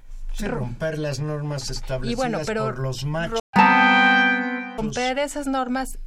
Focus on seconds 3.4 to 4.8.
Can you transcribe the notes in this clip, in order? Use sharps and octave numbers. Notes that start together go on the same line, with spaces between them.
G3 B3 C4 G5 A5 A#5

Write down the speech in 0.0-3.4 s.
Sí, romper las normas establecidas y bueno, pero por los machos.